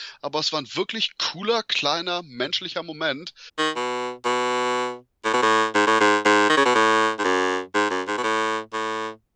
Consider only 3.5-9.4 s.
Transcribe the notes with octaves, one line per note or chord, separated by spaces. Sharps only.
D#3
B2
B2
A2
B2
A2
G#2
A2
G#2
G#2
D#3
C#3
B2
A2
G#2
F#2
G#2
F#2
G#2
B2
A2
A2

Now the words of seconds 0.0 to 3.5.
Aber es war ein wirklich cooler, kleiner, menschlicher Moment,